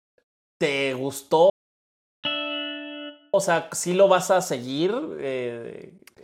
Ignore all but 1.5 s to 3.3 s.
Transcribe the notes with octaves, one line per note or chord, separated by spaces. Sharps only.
D4 E5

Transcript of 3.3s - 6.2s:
O sea, ¿sí lo vas a seguir eh,